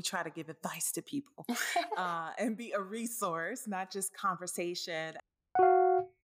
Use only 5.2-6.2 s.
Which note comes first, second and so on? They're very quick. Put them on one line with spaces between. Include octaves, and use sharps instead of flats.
F#5 F#4 F5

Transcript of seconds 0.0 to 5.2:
try to give advice to people uh, and be a resource, not just conversation.